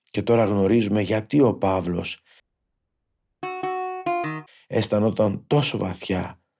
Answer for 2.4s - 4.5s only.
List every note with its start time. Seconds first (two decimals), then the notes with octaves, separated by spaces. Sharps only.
3.43 F#4
3.63 F#4
4.06 F4
4.24 D#3